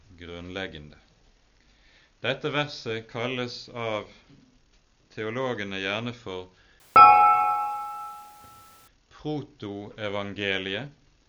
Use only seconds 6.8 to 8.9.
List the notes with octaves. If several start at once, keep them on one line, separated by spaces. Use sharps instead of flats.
F#5 G#5 C#6 E6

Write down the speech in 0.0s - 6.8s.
grunnleggende. Dette verset kalles av teologene gjerne for